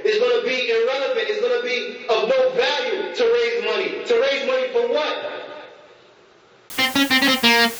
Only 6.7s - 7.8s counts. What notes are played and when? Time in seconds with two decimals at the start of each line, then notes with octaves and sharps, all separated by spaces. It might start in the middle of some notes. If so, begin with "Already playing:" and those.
6.79 C4
6.96 C#4
7.11 C4
7.22 C#4
7.28 C4
7.44 A#3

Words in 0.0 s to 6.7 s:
It's going to be irrelevant. It's going to be of no value to raise money. To raise money for what?